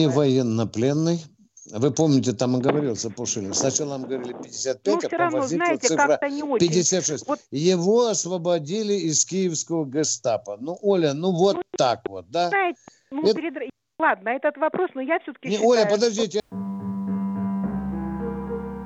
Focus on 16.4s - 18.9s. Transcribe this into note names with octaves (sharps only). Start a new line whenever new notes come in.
G2
G2
G2
G2
C#2
E3
A#3
A#3